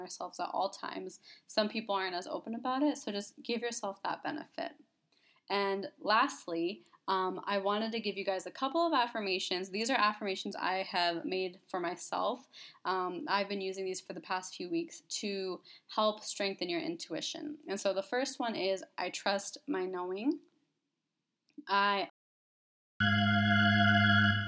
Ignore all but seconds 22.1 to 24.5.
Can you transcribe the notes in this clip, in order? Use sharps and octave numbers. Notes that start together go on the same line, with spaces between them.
G#2 F5 F#6 G#6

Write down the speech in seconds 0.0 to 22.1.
ourselves at all times. Some people aren't as open about it, so just give yourself that benefit. And lastly, um, I wanted to give you guys a couple of affirmations. These are affirmations I have made for myself. Um, I've been using these for the past few weeks to help strengthen your intuition. And so the first one is I trust my knowing. I